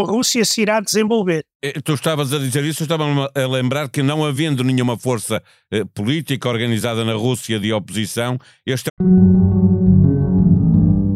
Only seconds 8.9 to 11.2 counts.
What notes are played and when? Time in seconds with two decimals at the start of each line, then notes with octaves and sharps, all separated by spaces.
9.00 F#3
9.17 G2
9.34 G2
9.51 F#3
9.70 F#3
9.86 G1
10.04 C#3
10.21 F#2
10.38 A1
10.56 A1
10.74 G2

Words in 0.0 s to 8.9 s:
Rússia se irá desenvolver. Eh, tu estavas a dizer isso, eu estava a lembrar que não havendo nenhuma força eh, política organizada na Rússia de oposição, este